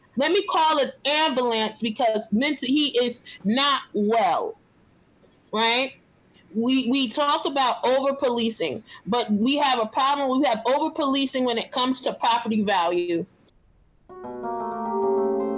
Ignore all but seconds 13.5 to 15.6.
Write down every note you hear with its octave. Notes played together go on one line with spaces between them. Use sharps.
F#4
B2
A#3
A3
A#3
G4
C#3
A3
C5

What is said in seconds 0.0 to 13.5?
Let me call an ambulance because he is not well. Right? we we talk about over policing, but we have a problem. We have over policing when it comes to property value